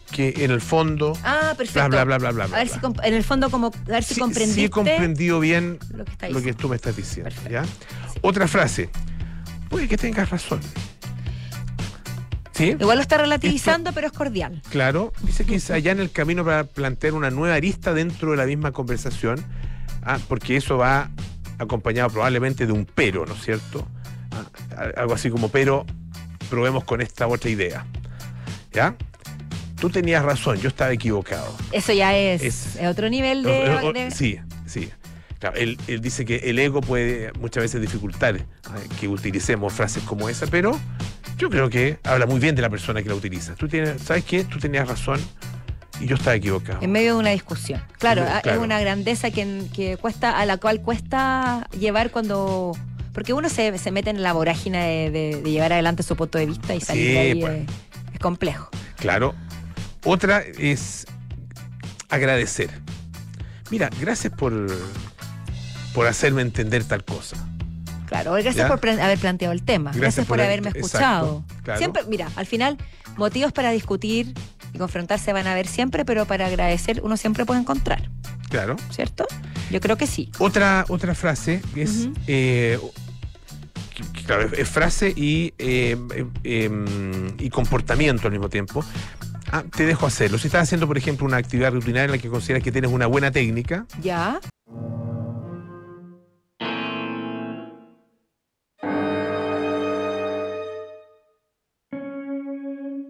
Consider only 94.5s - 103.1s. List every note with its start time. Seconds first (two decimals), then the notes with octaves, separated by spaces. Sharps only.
94.68 G#1 A#2
95.43 F3
96.61 A#2 E3 A3 A#3 C4 C#4
98.83 G#1 G2 A4 D#5 D#6
101.93 C#4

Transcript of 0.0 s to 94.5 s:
que en el fondo, Ah, perfecto. bla, bla, bla, bla, bla. a ver si en el fondo como a ver si Sí- comprendiste sí he comprendido bien lo que lo tú me estás diciendo. ¿ya? Sí. Otra frase, puede que tengas razón. ¿Sí? Igual lo está relativizando, pero es cordial. Claro, dice que allá en el camino para plantear una nueva arista dentro de la misma conversación, ah, porque eso va acompañado probablemente de un pero, ¿no es cierto? Ah, algo así como, pero probemos con esta otra idea. ¿Ya? Tú tenías razón, yo estaba equivocado. Eso ya es, Es- otro nivel o- de, o- de- Sí, sí. Claro, él, él dice que el ego puede muchas veces dificultar eh, que utilicemos frases como esa, pero yo creo que habla muy bien de la persona que la utiliza. Tú tienes, ¿sabes qué? Tú tenías razón y yo estaba equivocado. En medio de una discusión. Claro, Claro. es una grandeza que, que cuesta, a la cual cuesta llevar cuando. Porque uno se, se mete en la vorágine de, de- de llevar adelante su punto de vista y salir Sí, de ahí pues. es, es complejo. Claro. Otra es agradecer. Mira, gracias por, por hacerme entender tal cosa. Claro, gracias ¿Ya? por haber planteado el tema. Gracias, Gracias por, por haberme exacto, escuchado. claro. Siempre, mira, al final, motivos para discutir y confrontarse van a haber siempre, pero para agradecer uno siempre puede encontrar, Claro. ¿cierto? Yo creo que sí. Otra, otra frase que es. Eh, claro, es frase y, eh, eh, em, y comportamiento al mismo tiempo. Ah, te dejo hacerlo. Si estás haciendo, por ejemplo, una actividad rutinaria en la que consideras que tienes una buena técnica, Ya.